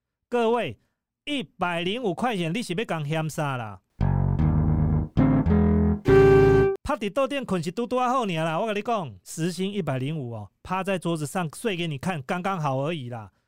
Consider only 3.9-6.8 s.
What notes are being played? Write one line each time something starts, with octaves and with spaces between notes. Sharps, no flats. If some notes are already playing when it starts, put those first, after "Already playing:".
F#1
G1 D#2
A1 D3 C4
E2 G#3
G#1 C#3 G4